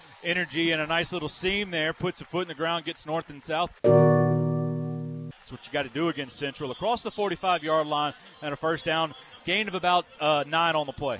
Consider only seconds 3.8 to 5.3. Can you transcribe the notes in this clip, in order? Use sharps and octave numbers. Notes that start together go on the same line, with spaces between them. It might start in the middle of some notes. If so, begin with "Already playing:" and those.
A#2 D#3 B3 F#4 A#4 D5